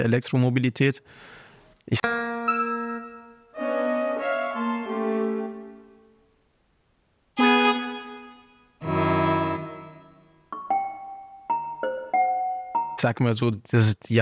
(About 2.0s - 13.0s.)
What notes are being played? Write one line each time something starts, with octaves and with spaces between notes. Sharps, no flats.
A#3
E6
B3 C#4 D4 D#5
C#5 E5 F5
A#3 A5 C6
A3 C#4 G4
B3 G#4
F#2 D#3 E4
C#6
G5
A#5
C5
F#5
A#5